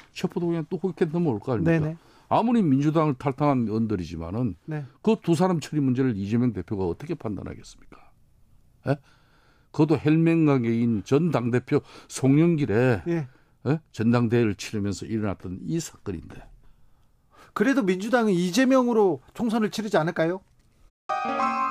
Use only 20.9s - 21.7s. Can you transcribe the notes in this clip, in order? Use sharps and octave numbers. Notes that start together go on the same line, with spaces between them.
D#5 F#5 G5 D6 D#6
A#3 C#4
G5 C6 C#6 D#6 E6